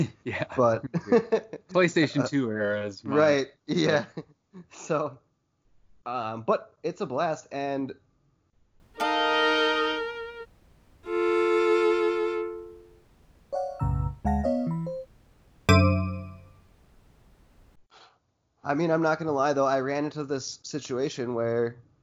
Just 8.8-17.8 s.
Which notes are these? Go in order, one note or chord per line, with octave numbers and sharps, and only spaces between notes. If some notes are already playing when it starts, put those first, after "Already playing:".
D#4 A4 A#4 D#5 F5
F4 A4
C#5 D5 F5 F#5
B1 F#2 A2 C#3 A#5 E6
D2 G#3 F5 F#5 A5 A#6
B3 C#5 D#5 F5
E3 B5
C5
F#2 D3 C5 E5 D6 D#7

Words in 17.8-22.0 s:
I mean, I'm not gonna lie though. I ran into this situation where